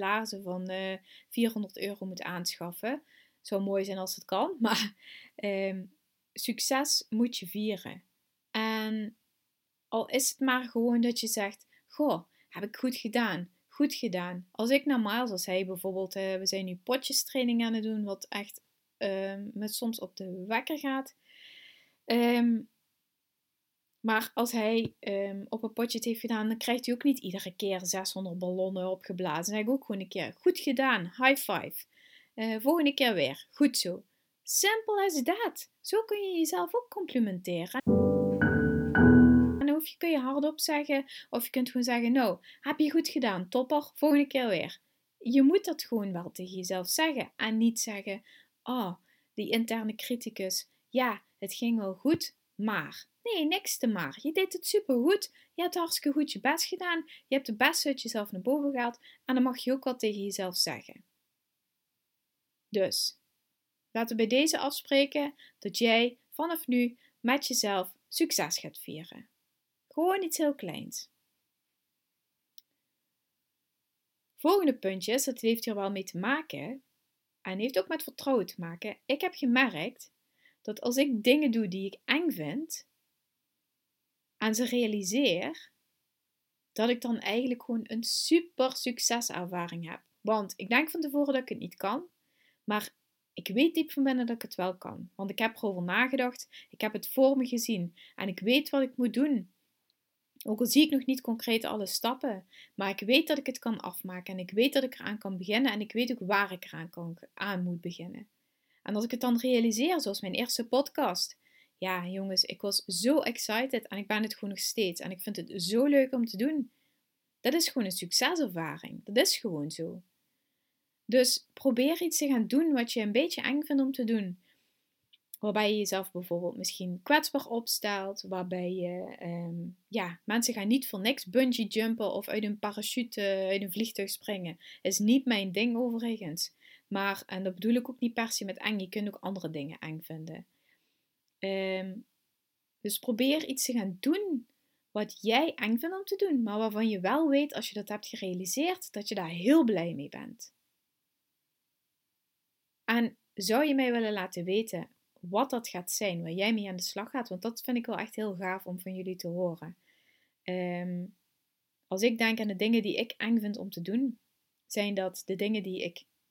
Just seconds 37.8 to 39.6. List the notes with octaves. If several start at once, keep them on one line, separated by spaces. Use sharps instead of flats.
F#2 D3 G3 B3
F1 D#2 D3 F#6
F1 E2 B2 F#6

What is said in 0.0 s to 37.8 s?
laarzen van uh, eh, 400 euro moet aanschaffen. Zou mooi zijn als het kan, maar um, succes moet je vieren. En al is het maar gewoon dat je zegt: Goh, heb ik goed gedaan? Goed gedaan. Als ik normaal, zoals hij bijvoorbeeld, uh, we zijn nu potjestraining aan het doen, wat echt uh, met soms op de wekker gaat. Um, maar als hij um, op een potje het heeft gedaan, dan krijgt hij ook niet iedere keer 600 ballonnen opgeblazen. Dan ik ook gewoon een keer: Goed gedaan, high five. Uh, volgende keer weer, goed zo. Simpel as dat. Zo kun je jezelf ook complimenteren.